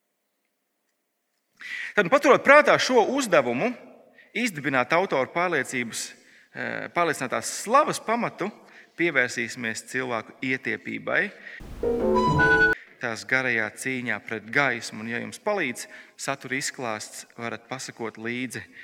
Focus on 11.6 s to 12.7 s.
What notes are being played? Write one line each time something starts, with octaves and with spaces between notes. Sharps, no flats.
B3 A#4
A3 F#4 C5
B5
F1 D3
E4 A4 G#5 F#6